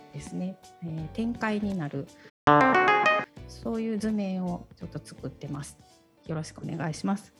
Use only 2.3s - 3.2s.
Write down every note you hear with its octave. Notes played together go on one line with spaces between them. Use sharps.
D3
C4
F#4
G#4
D#5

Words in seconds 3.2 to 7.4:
そういう図面をちょっと作ってます。よろしくお願いします。